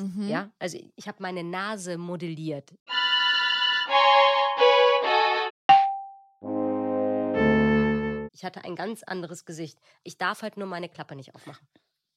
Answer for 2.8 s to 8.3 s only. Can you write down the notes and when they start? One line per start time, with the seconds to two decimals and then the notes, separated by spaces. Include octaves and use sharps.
2.91 B5 F6 F#6 A6
3.89 C#5 G#5 A#5 C6 C#6
4.57 B4 C#5 G#5
5.04 F#4 A4 D#5 G#5
5.69 G5
6.44 G#2 C4 D#4
7.34 D2 A4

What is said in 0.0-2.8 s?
Mhm. Ja, also ich habe meine Nase modelliert.